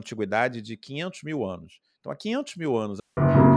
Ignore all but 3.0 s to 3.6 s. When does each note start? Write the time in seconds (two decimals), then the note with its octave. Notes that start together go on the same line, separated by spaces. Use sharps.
3.17 F#1
3.34 C#3 F#3 A#3